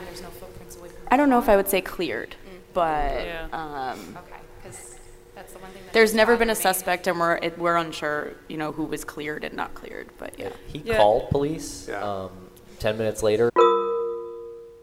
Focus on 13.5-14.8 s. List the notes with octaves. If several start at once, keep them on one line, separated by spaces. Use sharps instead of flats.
F4 A#4 D#6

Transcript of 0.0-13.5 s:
and there's no footprints away from. I don't know if I would say cleared, but Yeah. um, Okay, because that's the one thing that. there's never been a me. suspect, and we're it, we're unsure, you know, who was cleared and not cleared. But yeah, He called police um, 10 minutes later